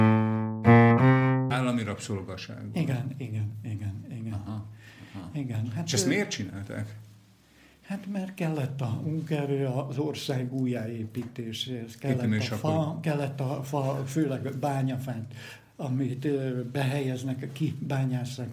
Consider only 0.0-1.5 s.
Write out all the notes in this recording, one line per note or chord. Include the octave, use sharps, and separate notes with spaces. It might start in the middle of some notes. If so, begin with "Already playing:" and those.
Already playing: A2
A#2
C3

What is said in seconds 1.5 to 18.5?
Állami rabszolgaság. Igen, igen, igen, igen. Aha, aha. igen. Hát, És ezt miért csinálták? Hát mert kellett a munkaerő az ország újjáépítéséhez, kellett a akkor- fa, kellett a fa, főleg a bányafát, amit behelyeznek, kibányásszák